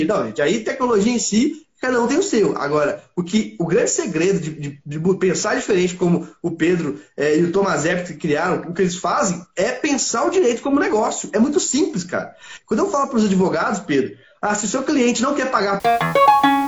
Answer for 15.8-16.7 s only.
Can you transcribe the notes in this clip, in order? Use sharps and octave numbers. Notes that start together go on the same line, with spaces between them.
A#3
E2
C#5
G#5
C#4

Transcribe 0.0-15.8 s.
Não, gente, aí tecnologia em si Cada um tem o seu. Agora, o que o grande segredo de, de, de pensar diferente, como o Pedro é, e o Thomas Epp criaram, o que eles fazem é pensar o direito como negócio. É muito simples, cara. Quando eu falo para os advogados, Pedro, ah, se o seu cliente não quer pagar